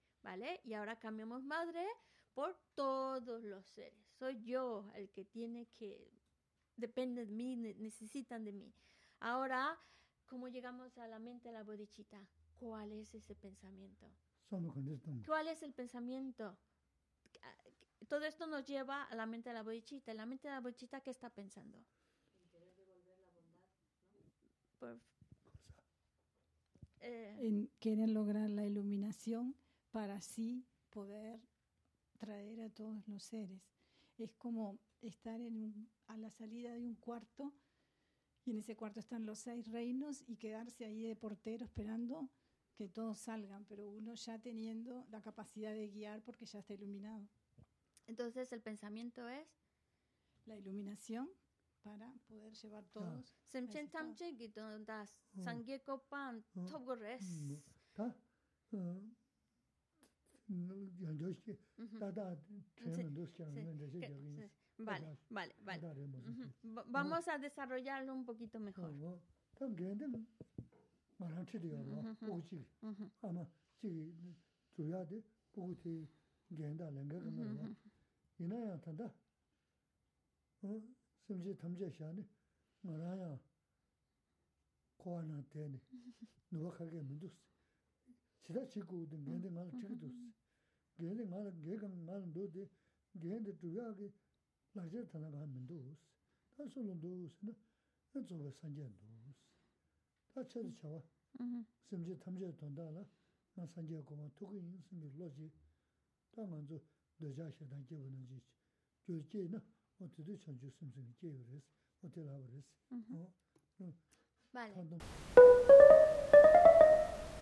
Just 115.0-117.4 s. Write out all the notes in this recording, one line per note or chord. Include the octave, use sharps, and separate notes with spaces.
B4
C#5
D5
D#5
D5
D#5
F5
E5
D#5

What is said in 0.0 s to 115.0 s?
¿vale? Y ahora cambiamos madre por todos los seres. Soy yo el que tiene que, depende de mí, necesitan de mí. Ahora, ¿cómo llegamos a la mente de la bodichita? ¿Cuál es ese pensamiento? ¿Cuál es el pensamiento? Todo esto nos lleva a la mente de la bodichita. La mente de la bodichita, ¿qué está pensando? En querer devolver la bondad, Por, eh, en querer lograr la iluminación para así poder traer a todos los seres. Es como estar en un, a la salida de un cuarto y en ese cuarto están los seis reinos y quedarse ahí de portero esperando que todos salgan, pero uno ya teniendo la capacidad de guiar porque ya está iluminado. Entonces el pensamiento es la iluminación para poder llevar todos. Vale, vale, vale. Vamos a desarrollarlo un poquito mejor. Vale.